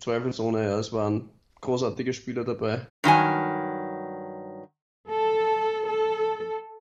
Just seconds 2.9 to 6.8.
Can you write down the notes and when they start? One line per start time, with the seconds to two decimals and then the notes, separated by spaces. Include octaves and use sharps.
3.04 G2 D#3 F#3 G#5
5.10 A4
5.87 A4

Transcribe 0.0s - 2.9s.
Zweifelsohne, ja. Es waren großartige Spieler dabei.